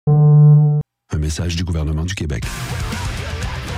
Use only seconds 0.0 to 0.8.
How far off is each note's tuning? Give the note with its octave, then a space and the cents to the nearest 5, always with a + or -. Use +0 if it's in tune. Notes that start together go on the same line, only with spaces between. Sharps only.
D3 +25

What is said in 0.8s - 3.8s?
Un message du gouvernement du Québec.